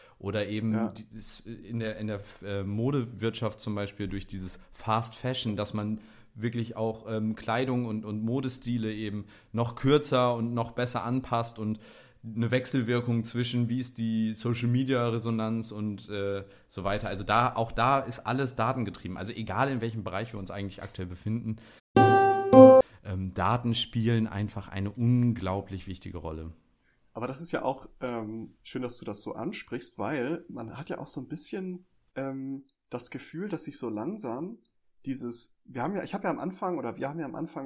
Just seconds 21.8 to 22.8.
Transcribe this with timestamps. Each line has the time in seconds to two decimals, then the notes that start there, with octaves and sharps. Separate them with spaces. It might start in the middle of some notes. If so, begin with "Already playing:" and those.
21.96 G4
22.53 C4